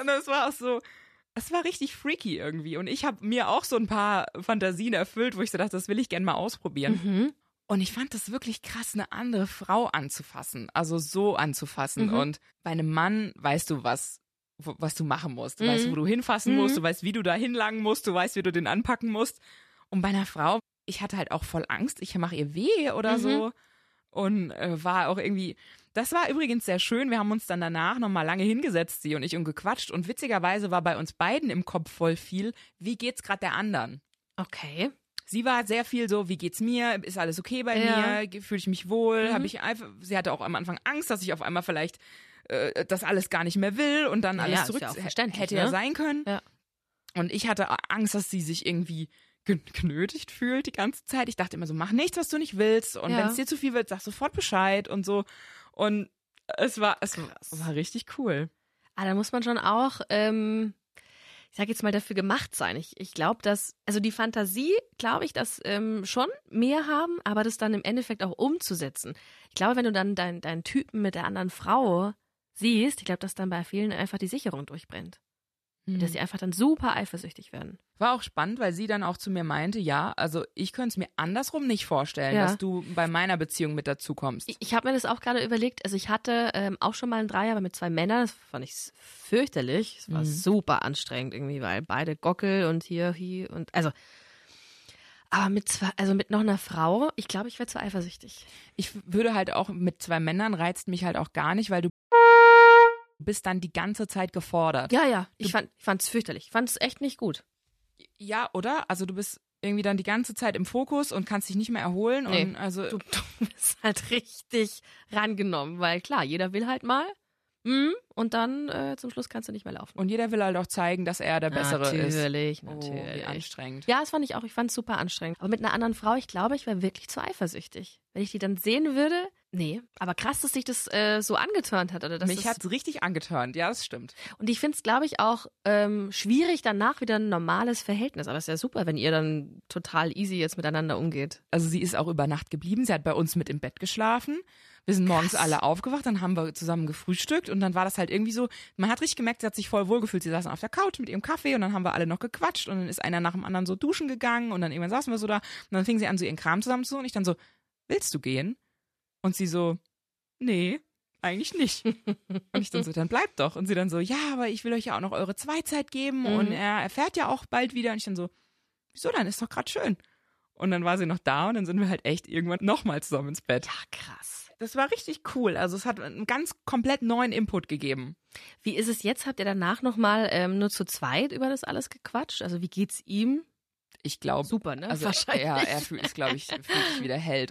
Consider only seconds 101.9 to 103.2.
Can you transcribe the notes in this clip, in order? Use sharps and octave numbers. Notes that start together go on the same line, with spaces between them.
A#4